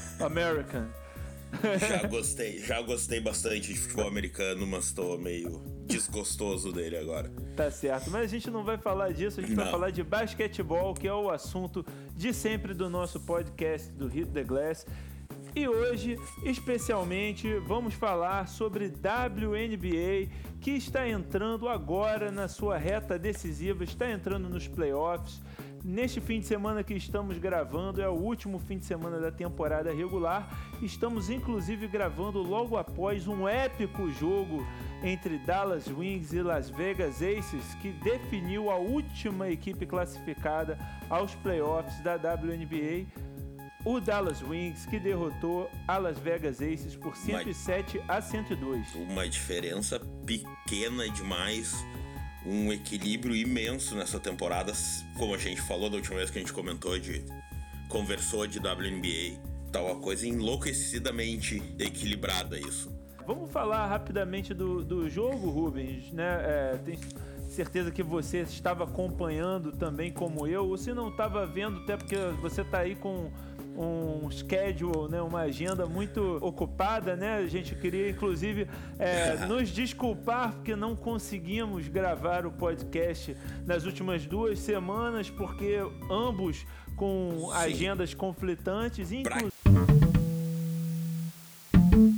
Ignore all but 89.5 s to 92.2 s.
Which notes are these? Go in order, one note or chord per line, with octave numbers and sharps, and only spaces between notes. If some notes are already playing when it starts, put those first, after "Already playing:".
G2
F2
D3
E3
E3
F3
A3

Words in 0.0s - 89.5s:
American. Já gostei, já gostei bastante de futebol americano, mas tô meio desgostoso dele agora. Tá certo, mas a gente não vai falar disso, a gente vai Não. falar de basquetebol, que é o assunto de sempre do nosso podcast do Hit the Glass. E hoje, especialmente, vamos falar sobre WNBA, que está entrando agora na sua reta decisiva, está entrando nos playoffs. Neste fim de semana que estamos gravando, é o último fim de semana da temporada regular. Estamos inclusive gravando logo após um épico jogo entre Dallas Wings e Las Vegas Aces, que definiu a última equipe classificada aos playoffs da WNBA. O Dallas Wings, que derrotou a Las Vegas Aces por 107 a 102. Uma diferença pequena demais, um equilíbrio imenso nessa temporada, como a gente falou da última vez que a gente comentou de conversou de WNBA. Tá uma coisa enlouquecidamente equilibrada isso. Vamos falar rapidamente do, do jogo, Rubens, né? É, tenho certeza que você estava acompanhando também como eu, ou se não estava vendo, até porque você está aí com um schedule, né, uma agenda muito ocupada, né? A gente queria inclusive é, nos desculpar porque não conseguimos gravar o podcast nas últimas duas semanas, porque ambos com agendas conflitantes, Pra inclusive.